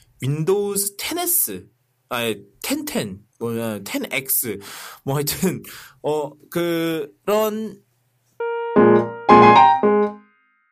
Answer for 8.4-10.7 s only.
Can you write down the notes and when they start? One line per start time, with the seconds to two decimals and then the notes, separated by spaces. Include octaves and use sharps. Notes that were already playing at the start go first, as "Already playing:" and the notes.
Already playing: A#4
8.76 A#2 F3 G#3
9.29 A#2 F3 G#3 G#5 C6
9.42 G#5 C6
9.56 G5 A#5
9.83 G#3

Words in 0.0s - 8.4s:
윈도우즈 10S 아니 1010 뭐냐 10X 뭐 하여튼 어 그런